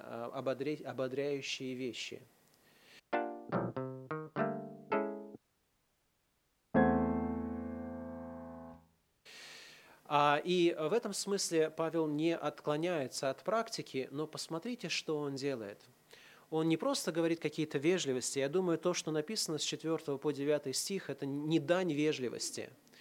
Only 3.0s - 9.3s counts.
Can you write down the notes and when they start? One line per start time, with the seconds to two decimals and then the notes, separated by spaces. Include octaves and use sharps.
3.13 A#3 D4 F4 G4 F#5 A5
3.52 B1 A#2 E3 F3 G3
3.76 C3
4.11 D#3
4.36 D3 G3 A3 A#3
4.92 G#3 C#4 E4 G#4 A4
6.74 E2 A3 C4 C5 F#5 G#6